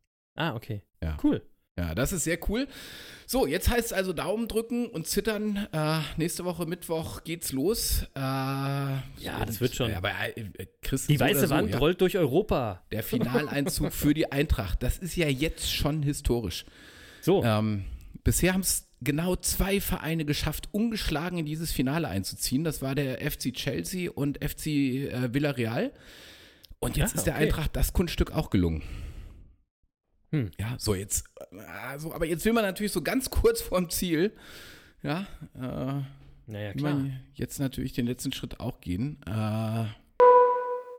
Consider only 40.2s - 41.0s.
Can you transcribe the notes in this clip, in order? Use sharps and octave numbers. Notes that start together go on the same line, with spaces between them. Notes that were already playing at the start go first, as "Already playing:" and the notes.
Already playing: B4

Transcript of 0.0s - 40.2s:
ah, okay. Ja. Cool. Ja, das ist sehr cool. So, jetzt heißt es also Daumen drücken und zittern. Äh, nächste Woche Mittwoch geht's los. Äh, ja, das wird schon. Aber äh, Chris, Die so weiße so, Wand ja. rollt durch Europa. Der Finaleinzug für die Eintracht, das ist ja jetzt schon historisch. So. Ähm, bisher haben es genau zwei Vereine geschafft, ungeschlagen in dieses Finale einzuziehen. Das war der FC Chelsea und FC äh, Villarreal. Und jetzt Ah, ist der okay. Eintracht das Kunststück auch gelungen. Hm. Ja, so jetzt, also, aber jetzt will man natürlich so ganz kurz vorm Ziel, ja, äh, naja, klar. jetzt natürlich den letzten Schritt auch gehen. Äh,